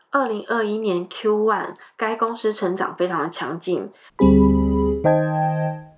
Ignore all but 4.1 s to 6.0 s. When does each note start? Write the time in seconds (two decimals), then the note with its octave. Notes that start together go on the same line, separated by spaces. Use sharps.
4.19 D2 G3 C4 G#4 B5
5.04 D#3 C5 D#5 G5 A5 G#6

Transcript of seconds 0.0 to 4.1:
二零二一年 Q1，该公司成长非常的强劲，